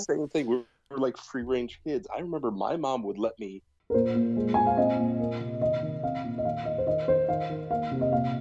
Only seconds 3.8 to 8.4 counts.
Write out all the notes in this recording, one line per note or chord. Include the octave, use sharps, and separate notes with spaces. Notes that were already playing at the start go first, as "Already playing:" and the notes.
A#4
A#2 C5
A#2
G#3
A#2 G#5
F5
C4 D#5
A#2
A#3
C3
D#3 D#5
D#3
C4 F5
A#2
D#5
D#3 F5
D#3 D#5
C5
D#3 D#5
D#3 C5
D#3 F5
D#3
A#3 F5
C3
D#5
A#2 F5